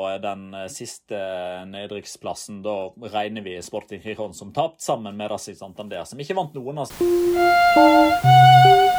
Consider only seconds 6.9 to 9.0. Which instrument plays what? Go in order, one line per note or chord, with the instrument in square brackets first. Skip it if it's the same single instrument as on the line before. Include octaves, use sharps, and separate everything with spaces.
[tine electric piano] F4
[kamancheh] F5
[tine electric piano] D#4 D5 A5
[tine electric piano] C3 [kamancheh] F#5
[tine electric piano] G4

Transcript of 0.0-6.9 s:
den eh, siste nedrykksplassen. Da regner vi Sporting Giron som tapt, sammen med Racing Santander, som ikke vant noen av